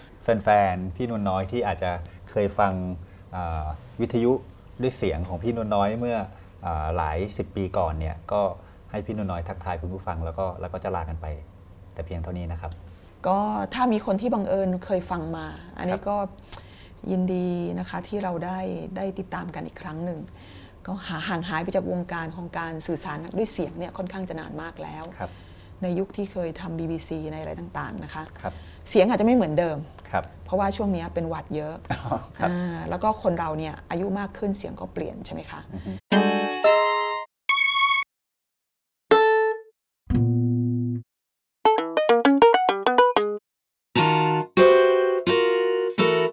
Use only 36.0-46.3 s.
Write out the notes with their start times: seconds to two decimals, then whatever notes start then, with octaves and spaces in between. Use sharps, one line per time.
36.12 G3 G#3 D4 F#4 A4 G#5 G6
36.64 G#4 D#5 A#5 C6 E6
37.49 C#6
39.11 A4
40.10 A#2 B3
41.65 A4
41.78 E3
41.97 D#5
42.09 A#3
42.25 C#4
42.42 A#4
42.54 F#5
42.69 G3
42.86 B3
42.98 B4
43.16 G#3
43.95 D#3 F4 F#4 A5 A#5
44.57 F#4 G4 B4 C5 E5
45.27 F4 F#4 A#4
45.98 E3 E4 F#4 A4 A#4